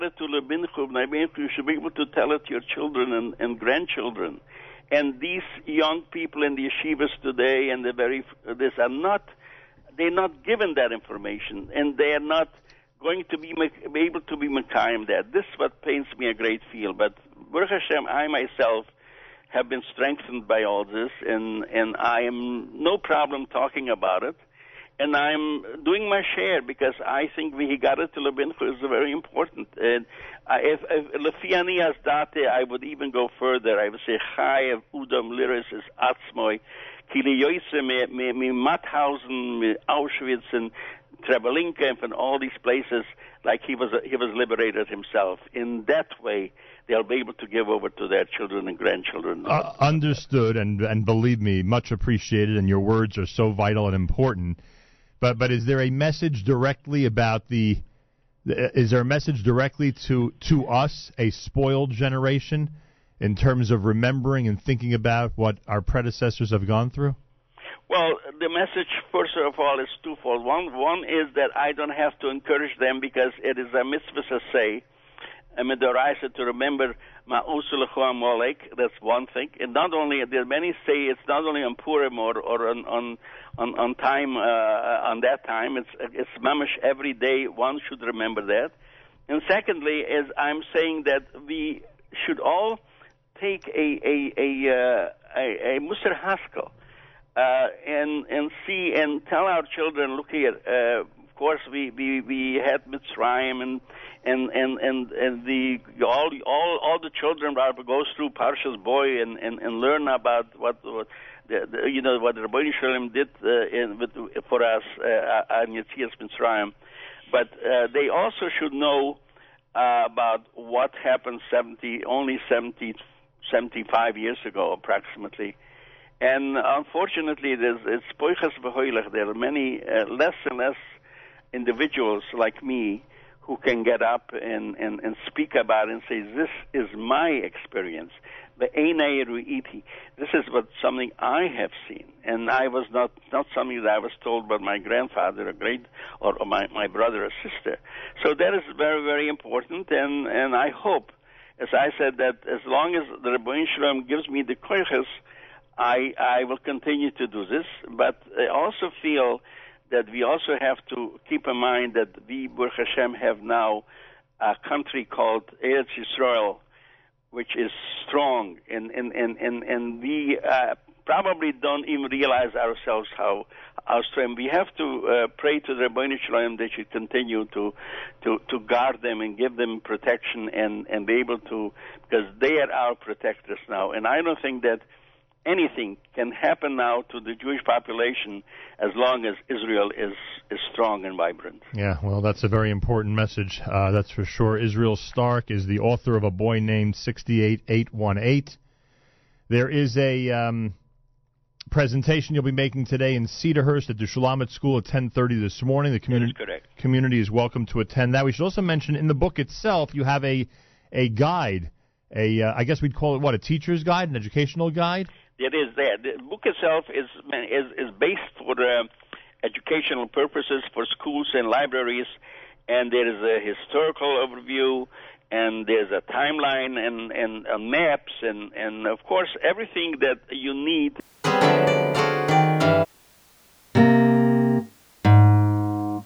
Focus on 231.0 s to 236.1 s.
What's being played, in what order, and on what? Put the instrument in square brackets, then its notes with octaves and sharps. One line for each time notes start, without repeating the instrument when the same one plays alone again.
[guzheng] G3 B3 C4 G#4 B4
D3 F3 F#3 D5 E5 B5
D5
F#4 G#4 A4 C5 D5 F5
D#3 D5
G2 E3 E5 F5
[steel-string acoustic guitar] C3 A#3
G#2